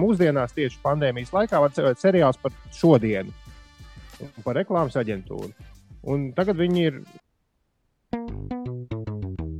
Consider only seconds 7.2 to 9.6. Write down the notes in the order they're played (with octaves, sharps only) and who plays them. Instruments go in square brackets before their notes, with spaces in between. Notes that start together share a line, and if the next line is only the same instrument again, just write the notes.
[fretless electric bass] A#3
G1
B3
B2
A2
G#2
F#2
D#2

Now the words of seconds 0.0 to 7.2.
Mūsdienās tieši pandēmijas laikā var redzēt seriāls par šodienu, un par reklāmas aģentūru. Un tagad viņi ir